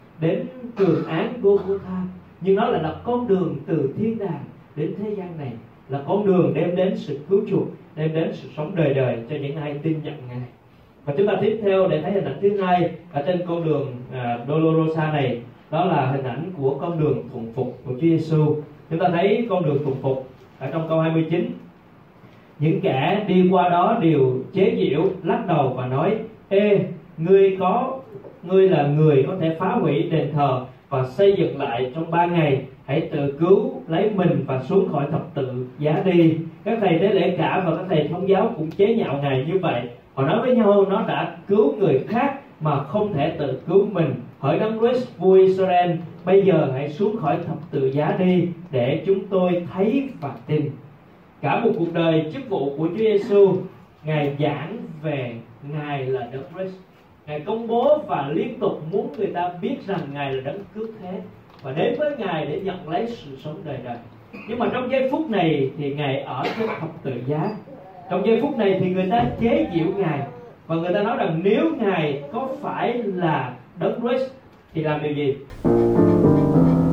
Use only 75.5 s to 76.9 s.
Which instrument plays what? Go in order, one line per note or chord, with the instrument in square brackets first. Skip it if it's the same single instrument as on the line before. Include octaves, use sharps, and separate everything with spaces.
[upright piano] A#1 A#2 F3
G#2 F3 A3 D4
F#2 D3 G3 A#3 D#4
E1 E2 C3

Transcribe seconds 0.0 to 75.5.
đến trường án Golgotha nhưng nó lại là con đường từ thiên đàng đến thế gian này. Là con đường đem đến sự cứu chuộc, đem đến sự sống đời đời cho những ai tin nhận ngài và chúng ta tiếp theo để thấy hình ảnh thứ hai ở trên con đường à, Dolorosa này đó là hình ảnh của con đường thuận phục của Chúa Giêsu chúng ta thấy con đường thuận phục ở trong câu 29 những kẻ đi qua đó đều chế giễu lắc đầu và nói ê ngươi có ngươi là người có thể phá hủy đền thờ và xây dựng lại trong ba ngày. Hãy tự cứu lấy mình và xuống khỏi thập tự giá đi. Các thầy tế lễ cả và các thầy thông giáo cũng chế nhạo ngài như vậy họ nói với nhau, nó đã cứu người khác mà không thể tự cứu mình. Hỡi đấng Christ, vua Israel, bây giờ hãy xuống khỏi thập tự giá đi để chúng tôi thấy và tin. Cả một cuộc đời chức vụ của Chúa Giêsu ngài giảng về ngài là đấng Christ. Ngài công bố và liên tục muốn người ta biết rằng ngài là đấng cứu thế và đến với ngài để nhận lấy sự sống đời đời. Nhưng mà trong giây phút này thì ngài ở trên thập tự giá trong giây phút này thì người ta chế giễu ngài. Và người ta nói rằng nếu ngài có phải là đấng Christ, thì làm điều gì?